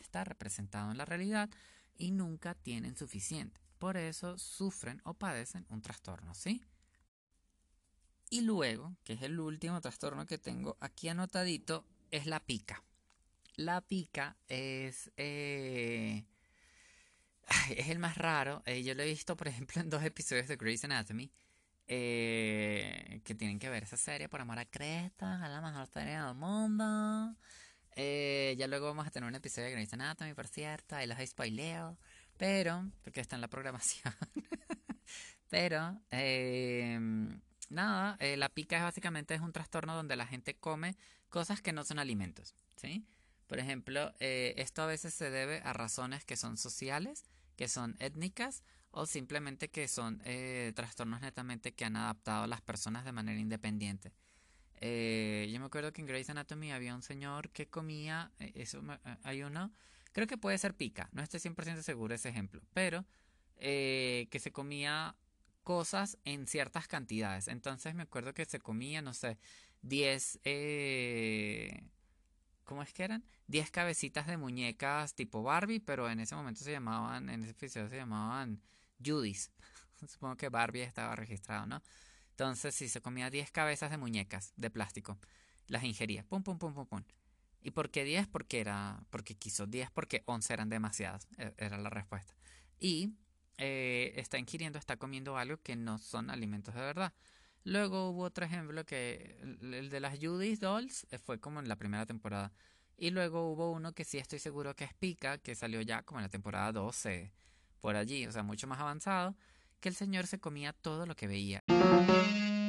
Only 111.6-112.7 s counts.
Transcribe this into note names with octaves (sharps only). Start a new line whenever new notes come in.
F3 A#3
F#3
F3
F#3
F#3 G#3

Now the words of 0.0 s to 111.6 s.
está representado en la realidad y nunca tienen suficiente. Por eso sufren o padecen un trastorno, ¿sí? Y luego, que es el último trastorno que tengo aquí anotadito, es la pica. La pica es... Eh, es el más raro. Eh, yo lo he visto, por ejemplo, en dos episodios de Grey's Anatomy. Eh, que tienen que ver esa serie por amor a Cresta, a la mejor serie del mundo. ya luego vamos a tener un episodio de Grey's Anatomy, por cierto. Ahí los spoileo. Pero, porque está en la programación. pero, nada, eh, la pica es básicamente es un trastorno donde la gente come cosas que no son alimentos, ¿sí? Por ejemplo, eh, esto a veces se debe a razones que son sociales, que son étnicas o simplemente que son eh, trastornos netamente que han adaptado las personas de manera independiente. yo me acuerdo que en Grey's Anatomy había un señor que comía, eso hay uno, creo que puede ser pica, no estoy 100% seguro ese ejemplo, pero que se comía cosas en ciertas cantidades. Entonces me acuerdo que se comía, no sé, 10... Eh, ¿Cómo es que eran? 10 cabecitas de muñecas tipo Barbie, pero en ese momento se llamaban, en ese episodio se llamaban Judys. Supongo que Barbie estaba registrado, ¿no? Entonces, si se comía 10 cabezas de muñecas de plástico, las ingería. Pum, pum, pum, pum, pum. ¿Y por qué 10? Porque era, porque quiso 10, porque 11 eran demasiadas. E, era la respuesta. Y eh, está ingiriendo, está comiendo algo que no son alimentos de verdad. Luego hubo otro ejemplo que el de las Judy's Dolls eh, fue como en la primera temporada. Y luego hubo uno que sí estoy seguro que es Pica, que salió ya como en la temporada 12, por allí, o sea, mucho más avanzado, que el señor se comía todo lo que veía.